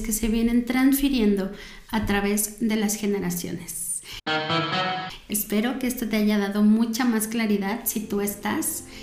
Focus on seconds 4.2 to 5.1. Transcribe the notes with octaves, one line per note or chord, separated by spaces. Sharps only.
D#3
E3
F#3